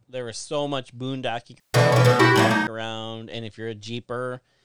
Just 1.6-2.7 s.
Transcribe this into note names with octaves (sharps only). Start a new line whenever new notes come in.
B2 D3 E3
E3 C#4
B2 B3
E4 F#4 G4
A2 F#3 A#3
D#4